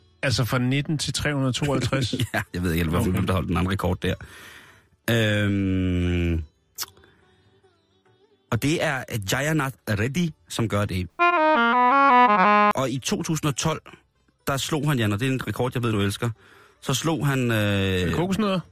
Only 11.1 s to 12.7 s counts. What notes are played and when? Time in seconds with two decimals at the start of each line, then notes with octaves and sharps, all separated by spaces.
11.20 F4
11.32 F4
11.38 D#4
11.56 A#3
11.73 B3
11.91 C#4
12.10 B3
12.28 G#3
12.37 F#3
12.45 G#3